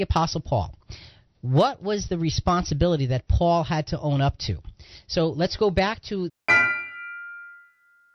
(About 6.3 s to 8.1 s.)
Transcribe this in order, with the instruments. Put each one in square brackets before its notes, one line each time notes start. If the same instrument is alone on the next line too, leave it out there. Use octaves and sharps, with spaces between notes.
[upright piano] F6 B6 D7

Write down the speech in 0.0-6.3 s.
Apostle Paul. What was the responsibility that Paul had to own up to? So let's go back to